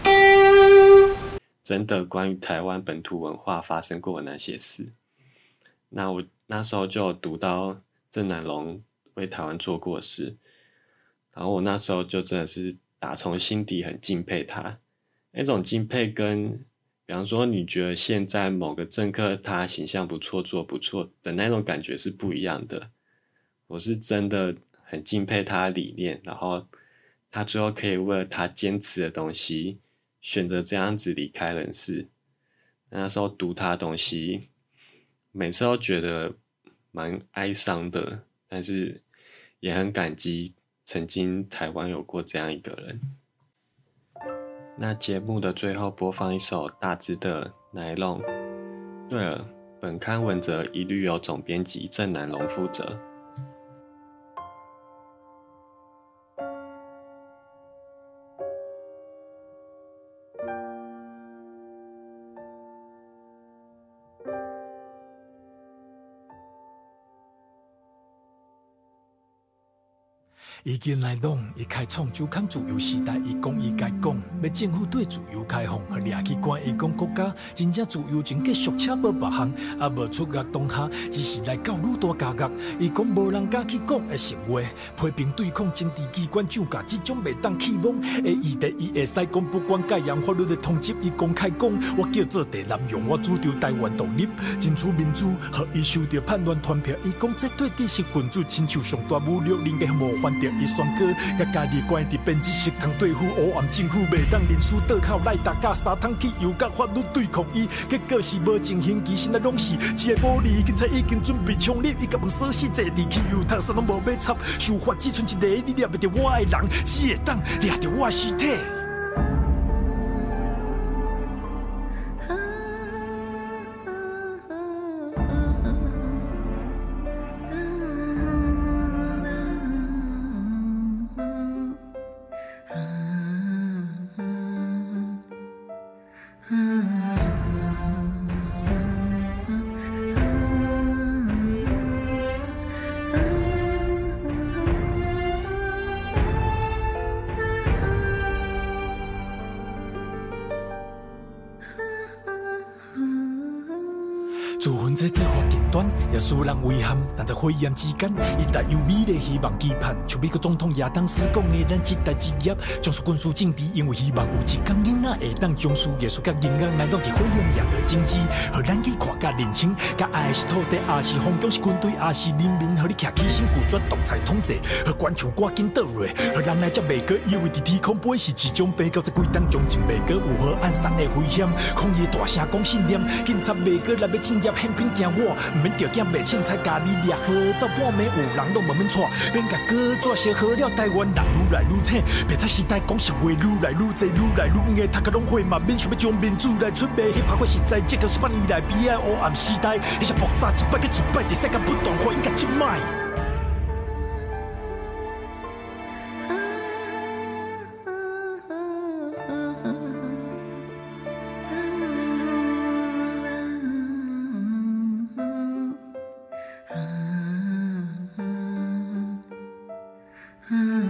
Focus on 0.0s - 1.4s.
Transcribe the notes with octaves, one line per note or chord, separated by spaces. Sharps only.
G4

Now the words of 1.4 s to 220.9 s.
真的关于台湾本土文化发生过的那些事。那我那时候就读到郑南龙为台湾做过事，然后我那时候就真的是打从心底很敬佩他，那种敬佩跟。比方说，你觉得现在某个政客他形象不错，做不错的那种感觉是不一样的。我是真的很敬佩他的理念，然后他最后可以为了他坚持的东西，选择这样子离开人世。那时候读他的东西，每次都觉得蛮哀伤的，但是也很感激曾经台湾有过这样一个人。那节目的最后播放一首大只的《奶龙》。对了，本刊文则一律由总编辑郑南龙负责。伊近来拢伊开创就看自由时代，伊讲伊该讲，要政府对自由开放，和掠去关伊讲国家真正自由，真继续且无别项，也无出恶当下，只是来教愈大家觉。伊讲无人敢去讲的实话，批评对抗政治机关涨价，这种袂当期望的议题，伊会使讲不管介样法律的通缉，伊公开讲，我叫做地南用，我主张台湾独立，争取民主，和伊收到叛乱团票，伊讲这对知识分子亲像上大侮辱，人嘅模范着伊宣告，甲家己关伫编织食堂对付黑暗政府，袂当认输倒靠来打架，三通去又甲法律对抗伊，结果是无进行，其实那拢是一个无理，警察已经准备枪毙，伊甲门锁死，坐伫汽油桶，啥拢无要插，受罚只剩一个，你抓不着我的人，只会当抓着我的尸体。自分这做法极端，也使人遗憾。但在灰暗之间，伊带有美丽希望期盼。像美国总统亚当斯讲的，咱这代职业，将是军事政治，因为希望有一天囡仔会当将事业、术甲人啊，来当去毁用样的政治，和咱去看甲认清。甲爱是土地，也是风，景是军队，也是人民，和你徛起身，拒绝独裁统治，和官场赶紧倒落，和人来才袂过以为伫天空飞是一种被告，在规当中情袂过有何暗杀的危险？抗议大声讲信念，警察袂过来要进入。偏偏惊我，免条件袂凊彩，家己掠好，走半暝有人拢慢慢带，免甲哥做小好了，台湾人愈来愈惨，别在时代讲实话愈来愈济，愈来愈硬，读个拢会嘛，免想要将民主来出卖，迄拍过实在，这个是百年来悲哀黑暗时代，迄些爆炸一摆个一摆，伫世界不断反应甲一摆。